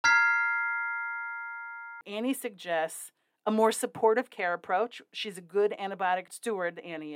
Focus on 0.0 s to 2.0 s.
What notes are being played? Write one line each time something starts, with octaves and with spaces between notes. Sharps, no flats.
A#5 F6 G#6 B6 C7